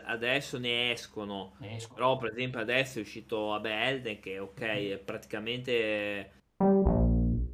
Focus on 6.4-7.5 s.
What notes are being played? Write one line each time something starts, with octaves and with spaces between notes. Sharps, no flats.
G3
A#1